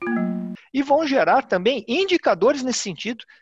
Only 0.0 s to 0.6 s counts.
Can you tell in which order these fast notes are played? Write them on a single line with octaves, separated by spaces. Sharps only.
F4 A#3 A3 F#3